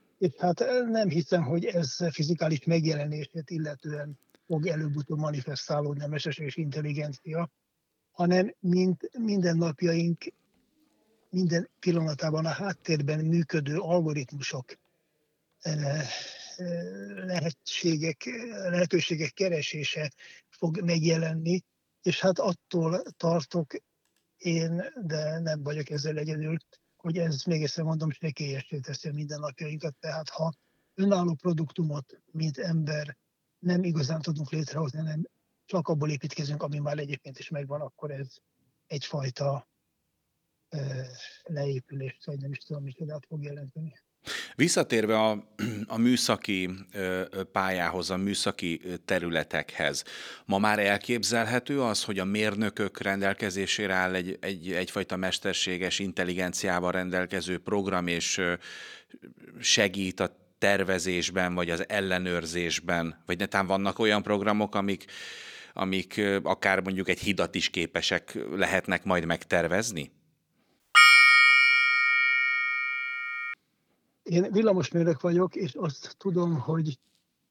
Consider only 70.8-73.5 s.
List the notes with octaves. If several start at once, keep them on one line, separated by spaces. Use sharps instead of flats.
D#6 F6 A#6 C#7 D7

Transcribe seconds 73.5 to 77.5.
Én villamosmérnök vagyok, és azt tudom, hogy